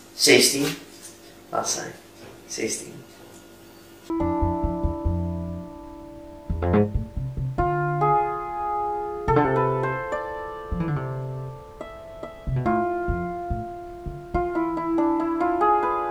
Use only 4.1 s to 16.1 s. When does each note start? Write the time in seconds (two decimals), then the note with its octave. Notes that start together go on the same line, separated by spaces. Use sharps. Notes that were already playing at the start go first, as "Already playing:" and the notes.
Already playing: E4
4.20 F2 D4
4.41 F2
4.63 F2
4.83 E2
5.05 F2
6.50 E2
6.62 F2
6.73 G#2
6.94 A2
7.17 C3
7.37 C3
7.58 D3 F4
8.01 G#4
9.28 C3 A4
9.36 D3
9.44 C3
9.56 B4
9.83 C5
10.12 D5
10.72 F3
10.80 E3
10.88 D3
10.96 C3
11.81 E5
12.23 E5
12.47 C3
12.56 B2
12.65 A2 F4
13.08 F2
13.50 A2
14.06 D3
14.34 E3 F4
14.55 E4
14.77 E4
14.98 D4
15.20 E4
15.40 F4
15.61 G#4
15.83 B4